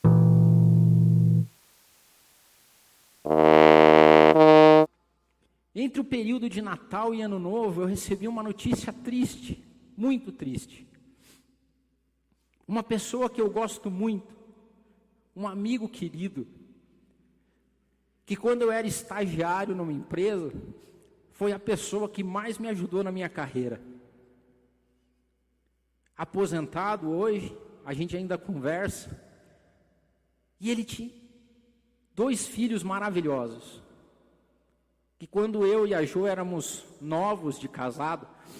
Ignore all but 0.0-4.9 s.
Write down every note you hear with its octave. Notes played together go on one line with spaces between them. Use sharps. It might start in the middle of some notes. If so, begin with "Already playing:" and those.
A#2 E3
D#2
D#3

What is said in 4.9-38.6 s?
Entre o período de Natal e Ano Novo, eu recebi uma notícia triste, muito triste. Uma pessoa que eu gosto muito, um amigo querido, que quando eu era estagiário numa empresa, foi a pessoa que mais me ajudou na minha carreira. Aposentado hoje, a gente ainda conversa. E ele tinha dois filhos maravilhosos. Que quando eu e a Jo éramos novos de casado,